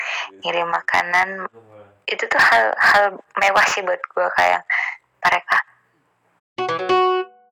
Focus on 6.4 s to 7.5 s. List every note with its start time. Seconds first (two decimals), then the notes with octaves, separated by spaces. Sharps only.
6.58 F#4
6.69 E3
6.79 F#3
6.89 F#4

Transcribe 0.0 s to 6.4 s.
ngirim makanan. Itu tuh hal hal mewah sih buat gue kayak mereka